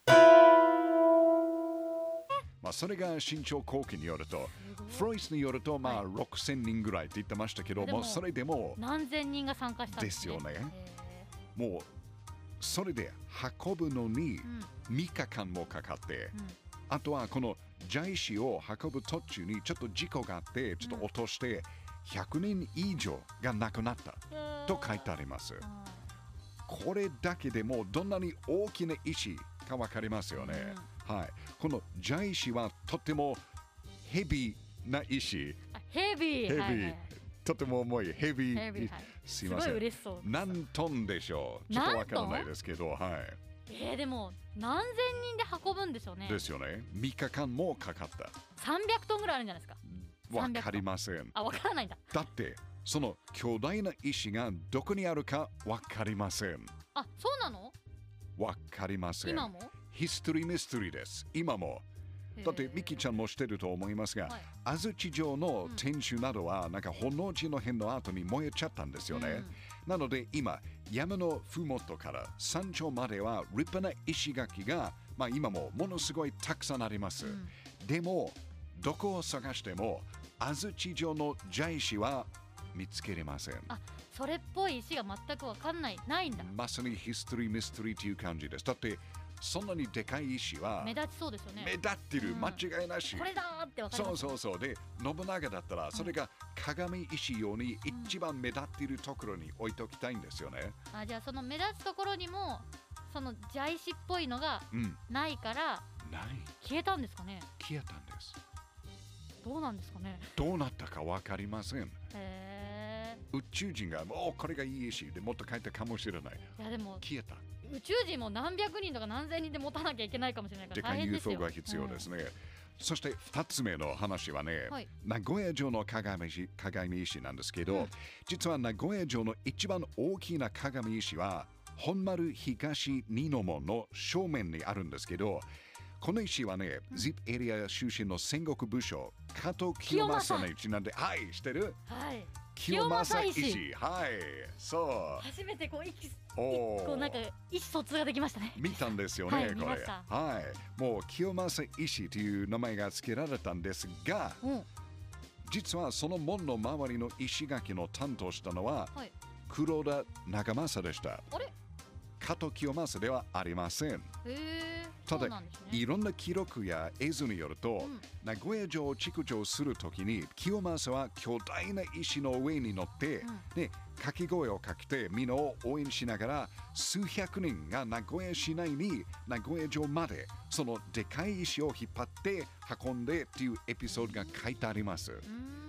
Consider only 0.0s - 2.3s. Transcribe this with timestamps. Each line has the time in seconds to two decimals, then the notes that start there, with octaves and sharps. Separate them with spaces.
0.08 E4 F4 B4